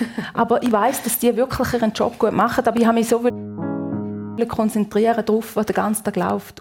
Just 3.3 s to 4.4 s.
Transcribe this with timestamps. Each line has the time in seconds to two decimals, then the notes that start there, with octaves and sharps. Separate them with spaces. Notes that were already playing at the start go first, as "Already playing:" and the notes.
Already playing: G#2
3.58 E3 G#3 C#4
3.92 G#2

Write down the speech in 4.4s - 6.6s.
konzentrieren darauf, was den ganzen Tag läuft.